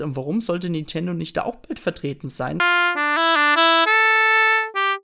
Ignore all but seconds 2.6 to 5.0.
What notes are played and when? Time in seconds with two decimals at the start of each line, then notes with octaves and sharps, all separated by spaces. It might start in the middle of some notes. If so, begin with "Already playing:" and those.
Already playing: F4
2.96 D4
3.17 E4
3.36 D4
3.56 E4
3.86 A4
4.75 G4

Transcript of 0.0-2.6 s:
Und warum sollte Nintendo nicht da auch bald vertreten sein?